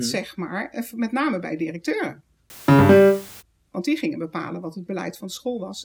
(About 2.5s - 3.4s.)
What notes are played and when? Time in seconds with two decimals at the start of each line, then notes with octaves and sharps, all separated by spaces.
2.68 C#3
2.79 G2
2.89 G3